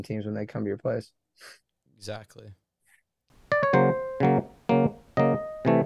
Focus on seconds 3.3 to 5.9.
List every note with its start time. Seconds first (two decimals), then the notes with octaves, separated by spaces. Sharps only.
3.52 D5
3.63 C#5
3.73 C#3 F#3 A#3 C5
4.20 C#3 F#3 A#3
4.69 C#3 F#3 A#3
5.17 C#3 F#3 A#3 D#5
5.65 C3 E3 A3